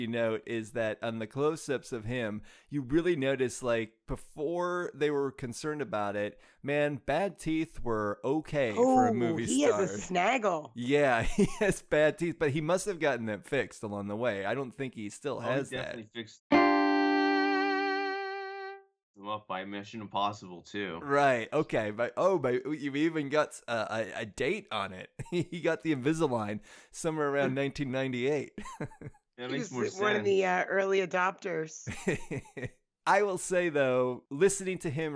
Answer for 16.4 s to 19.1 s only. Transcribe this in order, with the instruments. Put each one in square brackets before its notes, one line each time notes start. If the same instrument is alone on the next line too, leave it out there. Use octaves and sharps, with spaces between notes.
[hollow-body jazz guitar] D4 F4 [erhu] G4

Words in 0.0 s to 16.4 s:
you note is that on the close-ups of him, you really notice like before they were concerned about it, man, bad teeth were okay for a movie star. Oh, he has a snaggle. yeah, he has bad teeth, but he must have gotten them fixed along the way. I don't think he still Oh, he definitely that. fixed